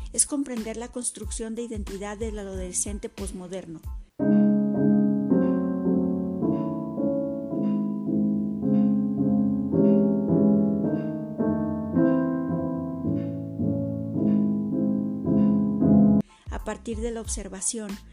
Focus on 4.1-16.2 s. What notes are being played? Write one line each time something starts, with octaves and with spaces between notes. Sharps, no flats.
C#3 G#3 D#4
C#3 G#3 D#4
F#3 A3 C4
F#3 A3 C4
D#3 A3 C#4 E4
D#3 A3 C#4 E4
D#3 G#3 C4 E4
D#3 G#3 C4 E4
C#3 G#3 C4
C#3 G#3 C4
C3 E3 G#3 C#4
C3 E3 G#3 C#4
D#3 A3 D#4
D#3 A3 D#4
E3 C4 E4
E3 C4 E4
A2 E3 A3 C#4
A2 E3 A3 C#4
D#3 G#3 C4 E4
D#3 G#3 C4 E4
C#3 E3 G#3 C4 E4
C#3 E3 G#3 C4 E4